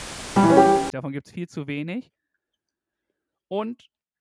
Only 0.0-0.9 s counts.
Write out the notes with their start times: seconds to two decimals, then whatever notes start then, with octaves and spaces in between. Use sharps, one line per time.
0.36 G3
0.43 E3
0.50 C#4
0.57 G4